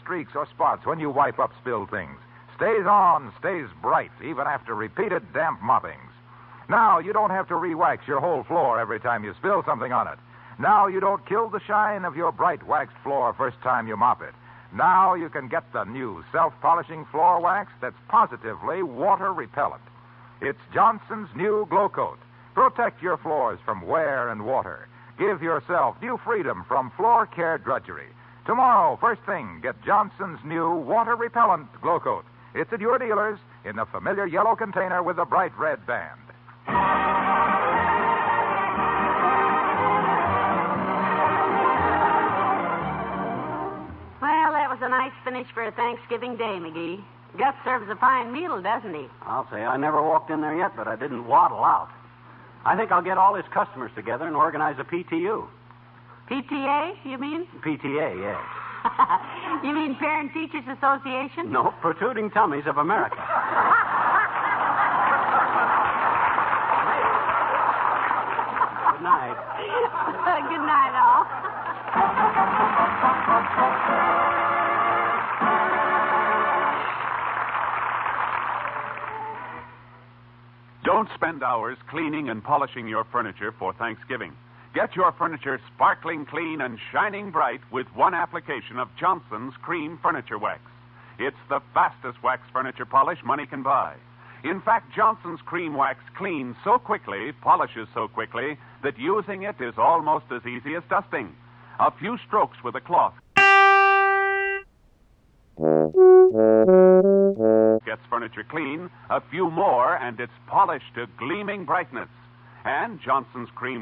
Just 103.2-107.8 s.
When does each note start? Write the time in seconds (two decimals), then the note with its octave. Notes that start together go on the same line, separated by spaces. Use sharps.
103.37 G4
105.60 D#2
105.96 F#4
106.33 A2
106.65 F#3
107.02 G3
107.38 A2